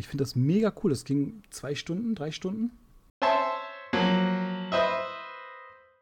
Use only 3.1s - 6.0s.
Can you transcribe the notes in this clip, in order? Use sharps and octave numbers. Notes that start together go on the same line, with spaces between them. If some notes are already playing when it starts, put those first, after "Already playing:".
C5 C#5 E5 A5 C6 C#6
F3 F#3 A#3
B4 C5 D#5 E5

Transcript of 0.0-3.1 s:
Ich finde das mega cool. Das ging zwei Stunden, drei Stunden.